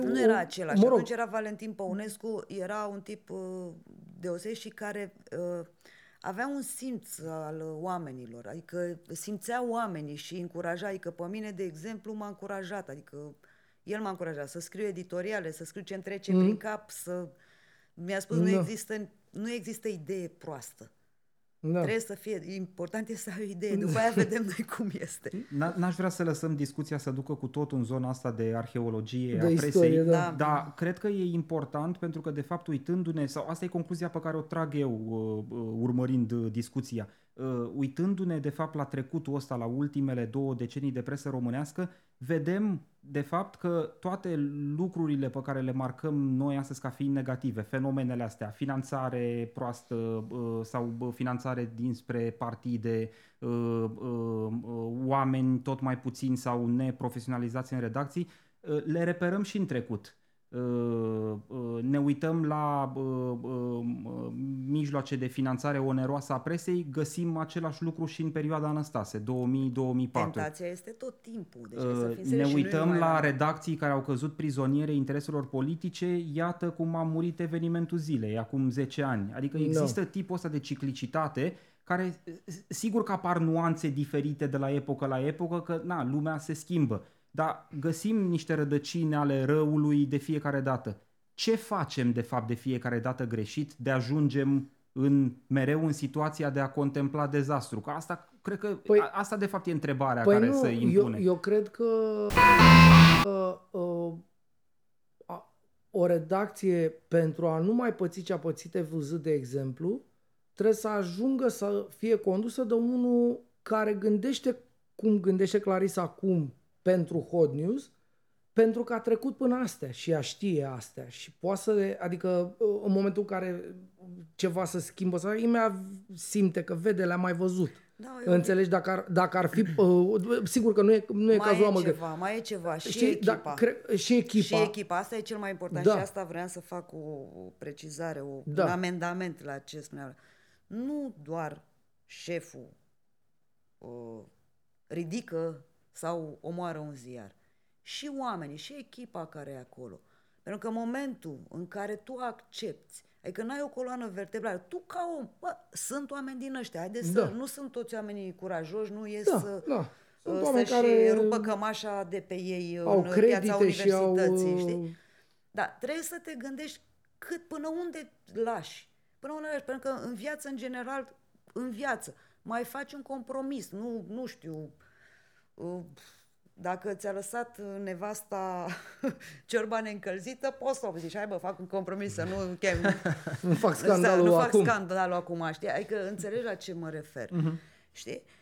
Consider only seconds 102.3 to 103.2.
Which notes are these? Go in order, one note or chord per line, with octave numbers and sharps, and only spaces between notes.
F4 B4
E2 A4 C5
C2 E3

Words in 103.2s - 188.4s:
uh, a, o redacție, pentru a nu mai păți ce a pățit TVZ, de exemplu, trebuie să ajungă să fie condusă de unul care gândește cum gândește Clarisa acum pentru Hot News, pentru că a trecut până astea și ea știe astea și poate să, le- adică uh, în momentul în care ceva se schimbă sau imediat simte că vede, le-a mai văzut. Da, eu- Înțelegi? Dacă ar, dacă ar fi... Uh, sigur că nu e, nu e mai cazul la e măgă. ceva, mai e ceva. Și Știi, echipa. da, cre- și echipa. Și echipa, asta e cel mai important Da. și asta vreau să fac o, o precizare, o, Da. un amendament la ce spunea. Nu doar șeful uh, ridică sau omoară un ziar, și oamenii, și echipa care e acolo. Pentru că în momentul în care tu accepti, adică n-ai o coloană vertebrală, tu ca om, bă, sunt oameni din ăștia, haideți Da. să, nu sunt toți oamenii curajoși, nu ies Da, să, da. Sunt uh, oameni să-și care rupă cămașa de pe ei au în piața credite și au, universității, uh, știi? Da, trebuie să te gândești cât, până unde lași. Până unde lași, pentru că în viață, în general, în viață, mai faci un compromis, nu, nu știu, uh, dacă ți-a lăsat nevasta ciorba neîncălzită, poți să o zici, hai bă, fac un compromis să nu chem, Nu fac să scandalul nu fac acum. scandalul acum, știi? Adică înțelegi la ce mă refer, știi?